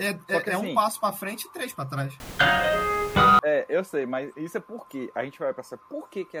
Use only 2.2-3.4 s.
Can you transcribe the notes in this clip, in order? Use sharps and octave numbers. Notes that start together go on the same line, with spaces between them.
F#3 D#4 C#5 F5 G6
C5 D#5
G#4
G3 B4 F#5 D#6 F6